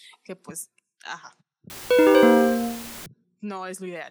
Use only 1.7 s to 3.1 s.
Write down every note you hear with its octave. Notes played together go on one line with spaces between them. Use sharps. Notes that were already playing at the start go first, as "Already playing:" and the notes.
B4
D#4
G4
C5
A#3